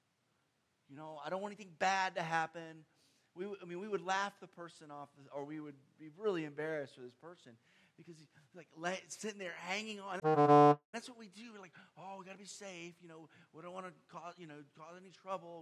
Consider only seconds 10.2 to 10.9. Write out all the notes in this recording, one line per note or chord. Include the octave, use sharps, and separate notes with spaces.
D#3
D3
D3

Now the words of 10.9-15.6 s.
That's what we do. We're like, oh, we got to be safe. You know, we don't want to cause, you know, cause any trouble.